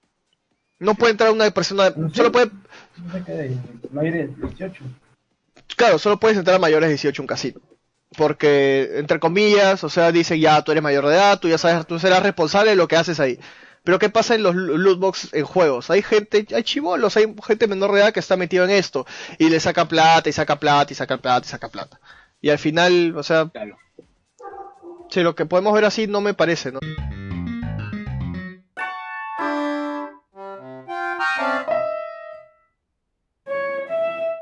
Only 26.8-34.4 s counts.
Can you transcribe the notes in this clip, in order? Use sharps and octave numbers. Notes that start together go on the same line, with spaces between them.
D#3
C#2
G2
F2
A#3
G#1
G#2
G#3
C2
F2
F#3
F#5 A5 C#6
D4 E4 G4
G3
C3
F4 G5
G5 A#5 C#6 D#6 F6 G6
C4 C#4 D5 E5 F5 A5
D#5 E5
C#5
E5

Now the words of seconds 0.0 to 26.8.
No puede entrar una persona, solo puede... Mayores de 18. Claro, solo puedes entrar a mayores de 18 un casino. Porque, entre comillas, o sea, dicen ya, tú eres mayor de edad, tú ya sabes, tú serás responsable de lo que haces ahí. Pero ¿qué pasa en los lootbox en juegos? Hay gente, hay chivolos, hay gente menor de edad que está metido en esto y le saca plata y saca plata y saca plata y saca plata. Y al final, o sea, si lo que podemos ver así no me parece, ¿no?